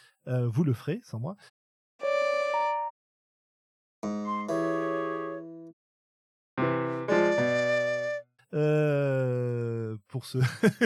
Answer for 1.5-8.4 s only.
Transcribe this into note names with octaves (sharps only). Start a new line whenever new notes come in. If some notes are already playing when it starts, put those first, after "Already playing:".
C#5 D5
A#5
G#2
C6
E3 G4 G#4 C#5
C3 E3
F3 G#3 D5
B2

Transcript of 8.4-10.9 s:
euh, pour se